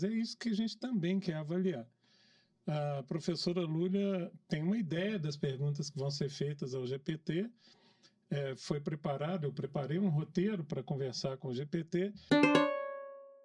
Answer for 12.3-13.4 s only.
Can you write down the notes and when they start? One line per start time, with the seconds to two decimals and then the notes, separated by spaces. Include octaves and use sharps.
12.31 D4
12.43 C5
12.55 C#5